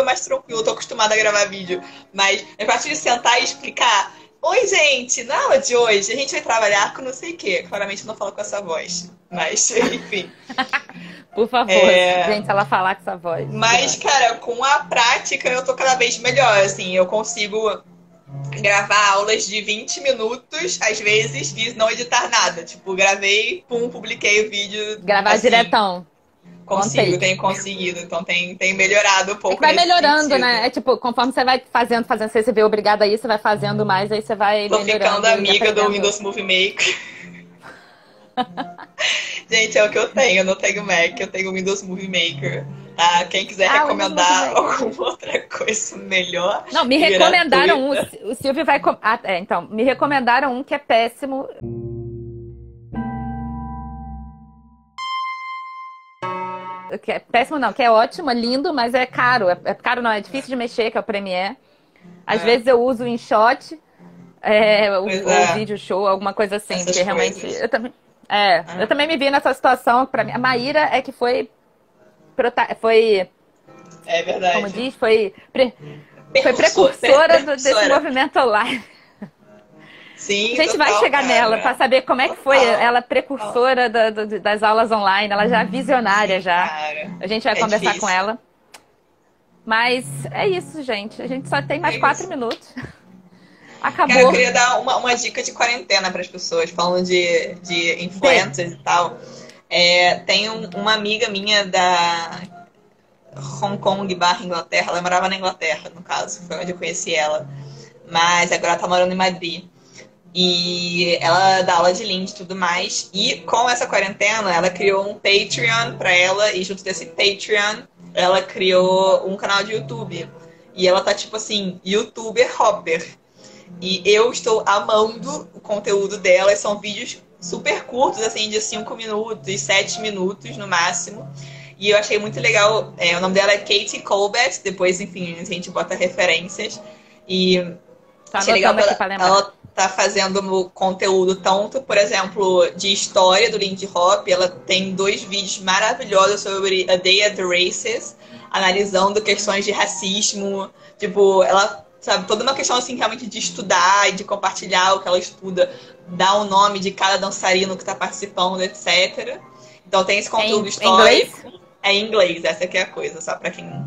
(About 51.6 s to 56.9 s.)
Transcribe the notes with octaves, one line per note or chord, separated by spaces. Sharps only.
C2 A#2
C2 D#3 A3 A#3 G5 B5
C6
F#3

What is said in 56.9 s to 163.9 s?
Que é péssimo, não, que é ótimo, é lindo, mas é caro. É, é caro, não, é difícil de mexer, que é o Premiere. Às é. vezes eu uso o InShot, é, o, é. o vídeo show, alguma coisa assim, Essas porque realmente. Eu também, é, ah. eu também me vi nessa situação. Para mim, a Maíra é que foi. Foi. É verdade. Como diz, foi. Pre, foi precursora do, desse movimento online. Sim, a gente total, vai chegar cara. nela para saber como é que foi ela precursora da, das aulas online, ela já visionária Sim, já. Cara. A gente vai é conversar difícil. com ela. Mas é isso, gente. A gente só tem mais é quatro minutos. Acabou. Cara, eu queria dar uma, uma dica de quarentena para as pessoas, falando de, de influencers Sim. e tal. É, tem um, uma amiga minha da Hong Kong barra Inglaterra, ela morava na Inglaterra, no caso, foi onde eu conheci ela. Mas agora ela tá morando em Madrid. E ela dá aula de Lean e tudo mais. E com essa quarentena, ela criou um Patreon para ela. E junto desse Patreon, ela criou um canal de YouTube. E ela tá tipo assim, youtuber hopper. E eu estou amando o conteúdo dela. São vídeos super curtos, assim, de 5 minutos, 7 minutos no máximo. E eu achei muito legal. É, o nome dela é Katie Colbert. Depois, enfim, a gente bota referências. E tá achei legal ela, ela tá fazendo conteúdo tanto, por exemplo, de história do Lindy Hop. Ela tem dois vídeos maravilhosos sobre A Day at the Races, analisando questões de racismo. Tipo, ela sabe, toda uma questão assim realmente de estudar e de compartilhar o que ela estuda, dar o nome de cada dançarino que está participando, etc. Então tem esse conteúdo em, histórico. Inglês? É em inglês, essa aqui é a coisa, só para quem